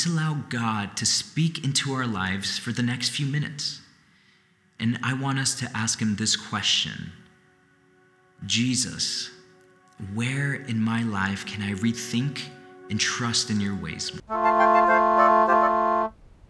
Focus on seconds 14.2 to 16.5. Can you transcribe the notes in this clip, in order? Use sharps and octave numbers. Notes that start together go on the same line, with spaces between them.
A3 F4 A4
F5 A5
G5 C6
F5 A5
A3 F4 C5 F5
A4 D5
A3 F4 G4 C5
A4 D5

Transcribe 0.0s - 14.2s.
allow God to speak into our lives for the next few minutes. And I want us to ask him this question Jesus, where in my life can I rethink and trust in your ways